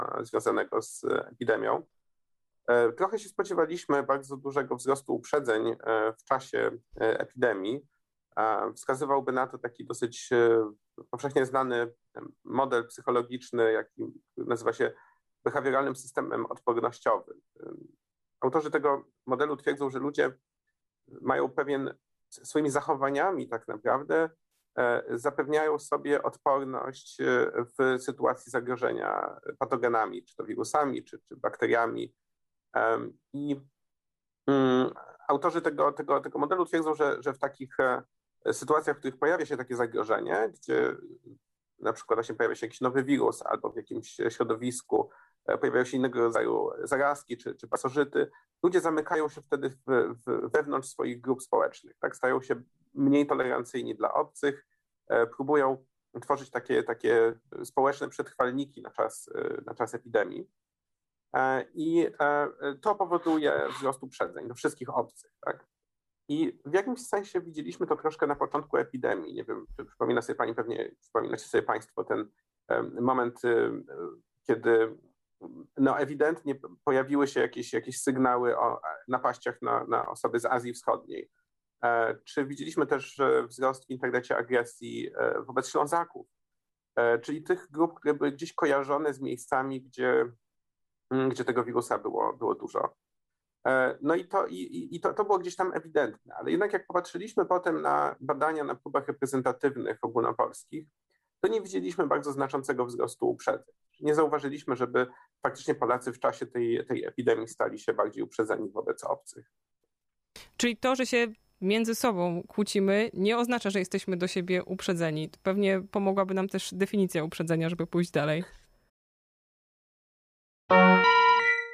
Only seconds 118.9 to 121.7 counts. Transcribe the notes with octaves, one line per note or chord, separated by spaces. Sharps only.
F#3 A#4
B5
B6